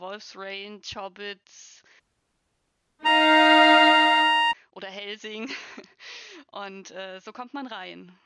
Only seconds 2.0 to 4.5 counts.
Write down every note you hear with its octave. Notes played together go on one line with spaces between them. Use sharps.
D#4 F5 A#5